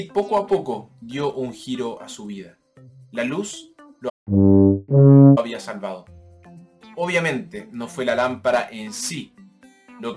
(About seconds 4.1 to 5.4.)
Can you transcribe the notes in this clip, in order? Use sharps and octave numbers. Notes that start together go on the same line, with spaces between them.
G2
C#3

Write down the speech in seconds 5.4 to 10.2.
había salvado. Obviamente no fue la lámpara en sí lo